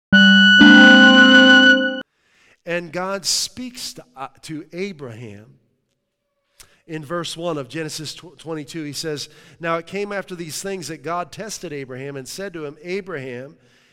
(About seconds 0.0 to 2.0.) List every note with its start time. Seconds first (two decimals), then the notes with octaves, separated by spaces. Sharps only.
0.13 G3 F#6
0.61 G#3 A#3 C4 D4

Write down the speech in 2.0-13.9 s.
And God speaks to, uh, to Abraham in verse 1 of Genesis 22. He says, Now it came after these things that God tested Abraham and said to him, Abraham,